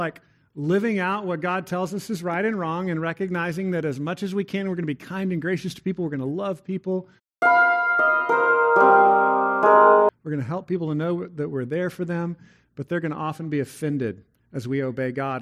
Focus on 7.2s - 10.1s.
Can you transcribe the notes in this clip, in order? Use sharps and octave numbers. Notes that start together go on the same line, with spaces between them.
F5 B5
D#5
A#4 C5
G3 C4
G#3 A#4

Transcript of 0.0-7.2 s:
like living out what God tells us is right and wrong and recognizing that as much as we can, we're going to be kind and gracious to people. We're going to love people.